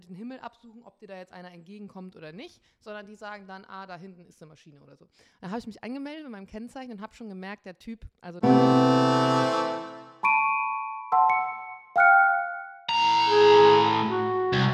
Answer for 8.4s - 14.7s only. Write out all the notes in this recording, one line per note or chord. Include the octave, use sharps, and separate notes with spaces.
C3 E3 A3 B3 C4
A5 B5 C#6 D7 D#7
F#5 A5 C6 E6
C#7
F5 G5 F6 F#6 C#7
A2 A#5
G#4
F#4
C2